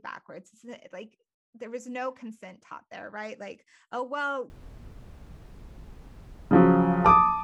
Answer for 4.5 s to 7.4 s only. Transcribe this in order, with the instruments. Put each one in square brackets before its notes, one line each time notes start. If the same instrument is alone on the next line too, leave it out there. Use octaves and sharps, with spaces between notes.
[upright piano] C#3 F3 F#3
[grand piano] A5 D6 D#6